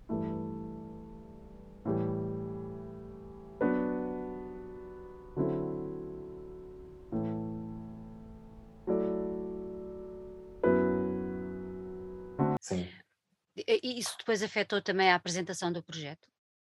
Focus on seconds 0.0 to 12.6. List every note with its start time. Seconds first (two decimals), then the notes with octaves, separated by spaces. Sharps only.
0.09 G2 E3 A3 E4
1.85 A2 E3 G3
3.61 F#3 B3 D4 F#4 B4
5.36 D3 F#3 C4 E4 A4
7.12 A2 E3 A3
8.87 F#3 A3 E4 A4 D5
10.63 F#2 F#3 B3 E4 B4
12.39 D3 A3 C4 F#4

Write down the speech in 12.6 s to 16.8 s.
sim. E isso depois afetou também a apresentação do projeto?